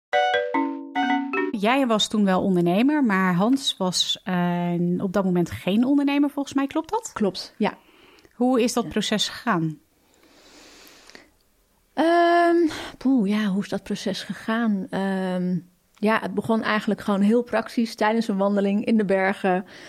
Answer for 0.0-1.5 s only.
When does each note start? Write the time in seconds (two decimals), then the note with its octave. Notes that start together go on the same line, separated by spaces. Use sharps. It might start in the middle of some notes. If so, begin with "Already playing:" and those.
0.13 B4 D5 F#5
0.34 B4 D5
0.54 C#4 E4
0.96 C#4 F#5
1.03 B3
1.10 C#4
1.33 G4
1.37 D4 F#4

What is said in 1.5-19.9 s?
Jij was toen wel ondernemer, maar Hans was uh, op dat moment geen ondernemer, volgens mij. Klopt dat? Klopt, ja. Hoe is dat proces gegaan? Um, poeh, ja, hoe is dat proces gegaan? Um, ja, het begon eigenlijk gewoon heel praktisch tijdens een wandeling in de bergen.